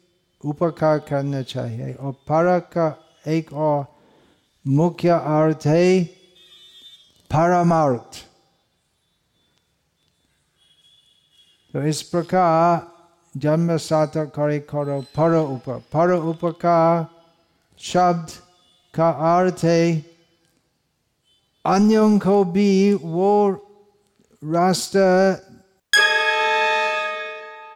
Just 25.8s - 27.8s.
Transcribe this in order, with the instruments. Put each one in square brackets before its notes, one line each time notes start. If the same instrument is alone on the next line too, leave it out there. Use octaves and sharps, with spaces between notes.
[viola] A4 D#5 [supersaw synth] G#6